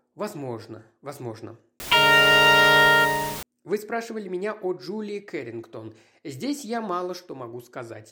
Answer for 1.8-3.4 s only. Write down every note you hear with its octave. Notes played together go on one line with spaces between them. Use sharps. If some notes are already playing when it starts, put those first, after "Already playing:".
D3 G#3 A#4 A#5